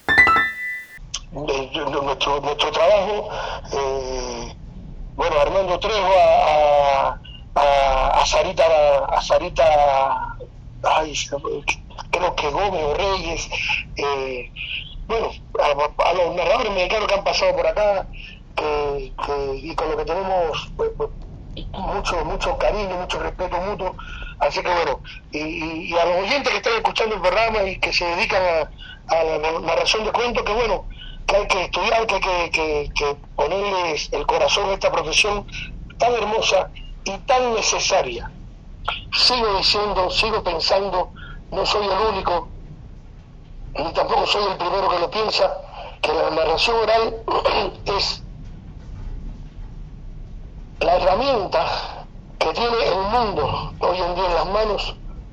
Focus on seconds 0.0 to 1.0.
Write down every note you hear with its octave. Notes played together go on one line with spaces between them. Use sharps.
A6
B6
E6
A6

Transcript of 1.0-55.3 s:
nuestro, nuestro trabajo. Eh, bueno, Armando Trejo, a, a, a Sarita, a Sarita, ay, creo que Gómez Reyes, eh, bueno, a, los narradores mexicanos que han pasado por acá, que, y con lo que tenemos mucho, mucho cariño, mucho respeto mutuo, así que bueno, y, y, a los oyentes que están escuchando el programa y que se dedican a, la narración de cuentos, que bueno, que hay que estudiar, que hay que, ponerles el corazón a esta profesión tan hermosa y tan necesaria. Sigo diciendo, sigo pensando, no soy el único, ni tampoco soy el primero que lo piensa, que la narración oral es la herramienta que tiene el mundo hoy en día en las manos